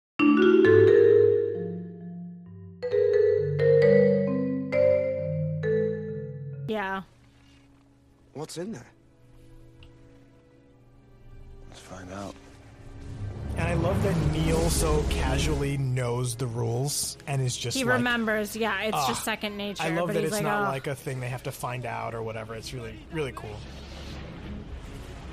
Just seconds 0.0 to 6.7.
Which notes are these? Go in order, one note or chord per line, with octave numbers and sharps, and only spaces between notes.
A3 D4 E4
F#4
F4 G4
G#2 G4 A4
G#4 A#4
G#2
F3
F3
G2
B4
G2 G#4 A#4
A4 B4
D3
A#4 C5
G3 B4 C#5
C4
G2 C5 D5
D#3
G#3 A4 B4
C#3
C#3